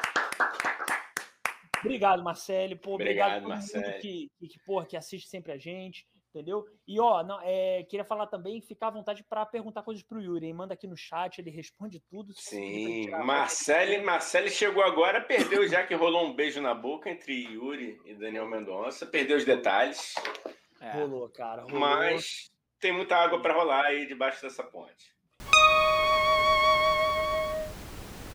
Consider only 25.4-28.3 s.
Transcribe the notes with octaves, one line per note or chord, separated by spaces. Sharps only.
D#5 C#6 D#6